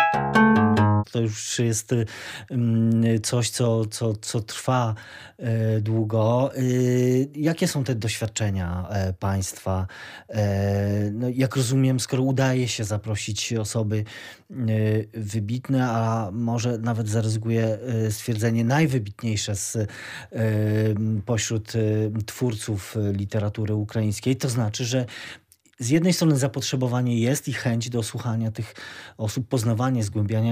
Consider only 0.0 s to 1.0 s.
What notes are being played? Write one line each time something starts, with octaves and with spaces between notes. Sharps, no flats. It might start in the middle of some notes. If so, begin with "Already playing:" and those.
Already playing: E5 G#5
C#2
A3
G#2
G#2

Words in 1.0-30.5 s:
to już jest mm, coś, co, co, co trwa e, długo. Y, jakie są te doświadczenia e, państwa? No, jak rozumiem, skoro udaje się zaprosić osoby wybitne, a może nawet zaryzykuję y, stwierdzenie najwybitniejsze z, y, pośród twórców literatury ukraińskiej. To znaczy, że z jednej strony zapotrzebowanie jest i chęć do słuchania tych osób, poznawanie, zgłębiania